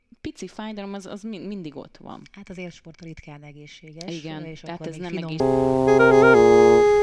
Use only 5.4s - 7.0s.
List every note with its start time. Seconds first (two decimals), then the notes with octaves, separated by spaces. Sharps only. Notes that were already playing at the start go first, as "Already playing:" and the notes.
Already playing: C3 G#4
5.87 G#4
5.99 A#4
6.11 G#4
6.23 A#4
6.34 A#2 G#4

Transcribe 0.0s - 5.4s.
pici fájdalom az, az mindig ott van. Hát az élsport ritkán egészséges. Igen, és tehát ez nem egészséges.